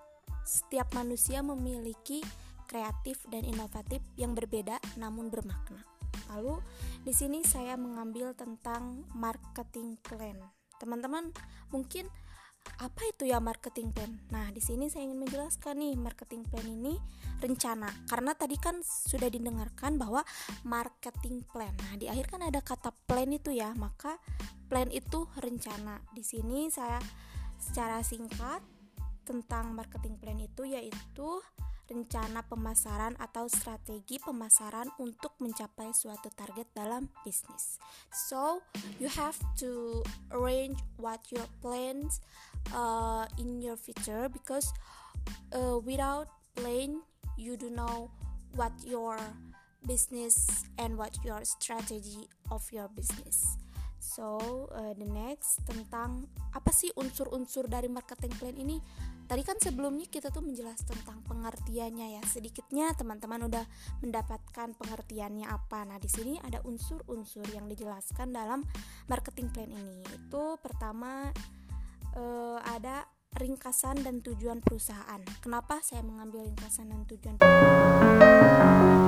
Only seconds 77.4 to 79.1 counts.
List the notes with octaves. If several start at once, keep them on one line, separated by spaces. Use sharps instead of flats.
F2 C#5
C#3
F2
A3
C4 D#5
C#3
F#2
F#3